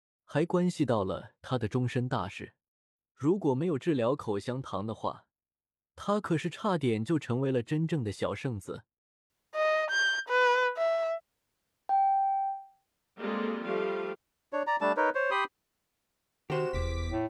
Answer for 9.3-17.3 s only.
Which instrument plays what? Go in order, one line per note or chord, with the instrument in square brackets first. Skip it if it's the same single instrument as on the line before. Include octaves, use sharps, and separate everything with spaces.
[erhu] D#5
G6
B4
E5
[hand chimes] G5
[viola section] G3 G#3 A#3 C4 F4 A4
F3 G3 A3 F5
[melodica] D4 C#5
D5 A#5
G3 A3 D4 A5
D#4 A#4 B4 C#5
C5 C#5
G4 B5 C6 D#6
[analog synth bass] D#3 [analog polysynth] F#4 E7 [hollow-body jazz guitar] G4 C5
[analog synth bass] F1 [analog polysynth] E2 D6 B6
[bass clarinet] A2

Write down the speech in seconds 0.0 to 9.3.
还关系到了他的终身大事。如果没有治疗口香糖的话，他可是差点就成为了真正的小圣子。